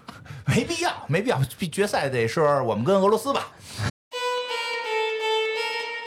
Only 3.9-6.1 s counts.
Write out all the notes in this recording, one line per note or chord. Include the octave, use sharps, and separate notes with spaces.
B4
A#4
A4
A4
A#4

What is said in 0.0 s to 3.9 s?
没必要，没必要。决赛得是我们跟俄罗斯吧？